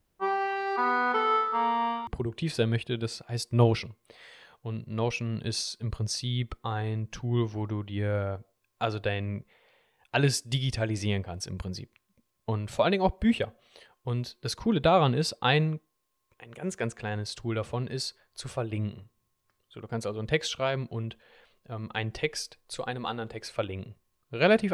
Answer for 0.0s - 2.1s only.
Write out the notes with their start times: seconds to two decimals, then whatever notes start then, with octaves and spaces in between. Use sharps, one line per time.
0.21 G4
0.77 B3
1.14 A4
1.53 A#3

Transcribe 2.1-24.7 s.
produktiv sein möchte, das heißt Notion. Und Notion ist im Prinzip ein Tool, wo du dir also dein alles digitalisieren kannst im Prinzip. Und vor allen Dingen auch Bücher. Und das Coole daran ist, ein, ein ganz, ganz kleines Tool davon ist zu verlinken. So, du kannst also einen Text schreiben und ähm, einen Text zu einem anderen Text verlinken. Relativ